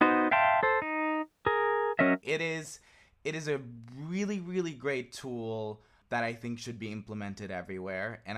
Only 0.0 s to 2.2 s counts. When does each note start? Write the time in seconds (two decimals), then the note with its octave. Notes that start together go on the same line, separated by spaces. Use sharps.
0.01 B3 D#4 F#4 C5
0.31 E5 F5 G5 A5 C6
0.63 A4 C5
0.82 D#4
1.46 G#4 A#4
1.99 F#3 C#4 A#4 D#5 E5